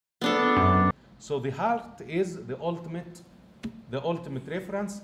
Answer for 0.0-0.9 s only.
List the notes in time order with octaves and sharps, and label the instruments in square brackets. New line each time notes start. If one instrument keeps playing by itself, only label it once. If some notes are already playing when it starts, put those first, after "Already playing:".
[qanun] B3 D4 A4
[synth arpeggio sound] F#2